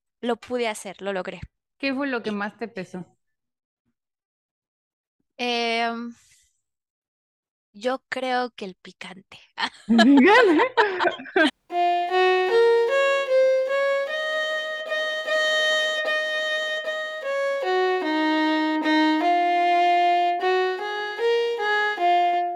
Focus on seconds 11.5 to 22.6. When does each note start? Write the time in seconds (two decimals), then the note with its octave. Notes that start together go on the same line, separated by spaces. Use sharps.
11.71 F4
12.10 F#4
12.51 A#4
12.90 C#5
13.29 C5
13.69 C#5
14.09 D#5
14.87 D#5
15.27 D#5
16.06 D#5
16.86 D#5
17.24 C#5
17.64 F#4
18.04 D#4
18.83 D#4
19.22 F4
20.41 F#4
20.81 G#4
21.21 A#4
21.60 G#4
21.99 F4